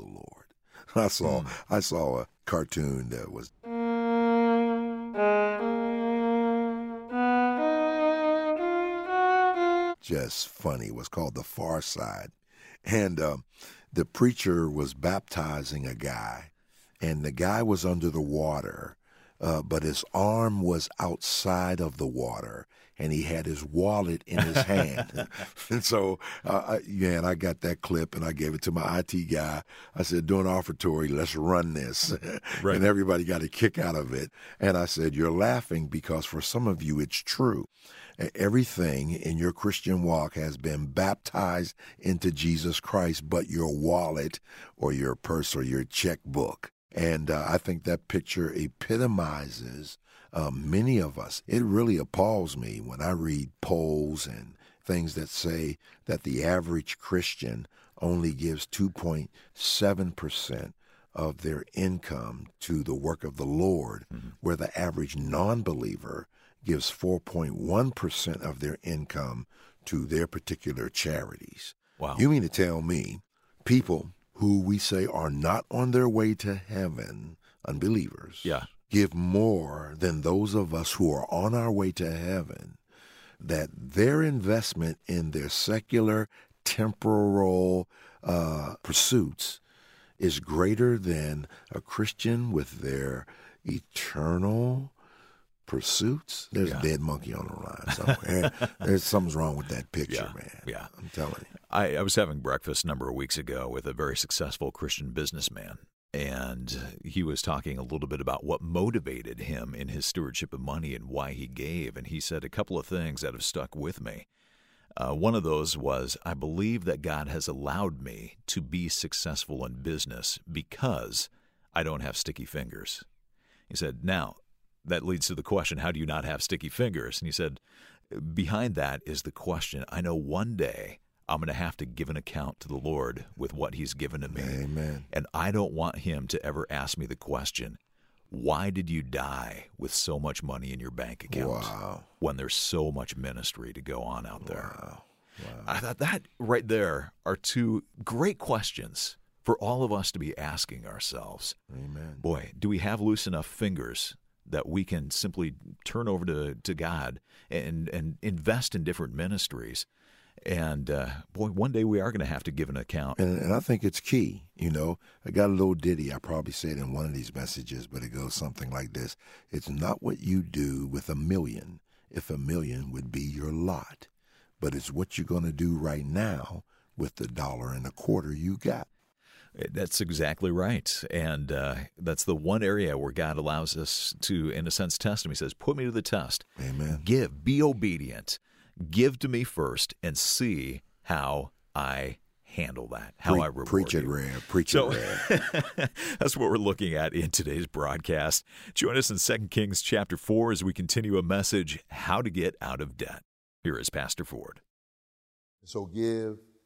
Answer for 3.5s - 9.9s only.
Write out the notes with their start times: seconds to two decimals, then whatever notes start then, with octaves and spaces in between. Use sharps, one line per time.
3.69 A#3
5.16 G#3
5.64 A#3
7.11 B3
7.61 D#4
8.58 F4
9.08 F#4
9.57 F4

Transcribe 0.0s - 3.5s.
Lord. I saw mm. I saw a cartoon that was